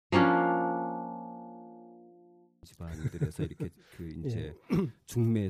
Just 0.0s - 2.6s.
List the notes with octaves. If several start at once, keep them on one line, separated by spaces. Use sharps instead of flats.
F3 A#3 C#4 D4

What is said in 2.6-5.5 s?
집안들에서 이렇게 그 이제 예. 중매에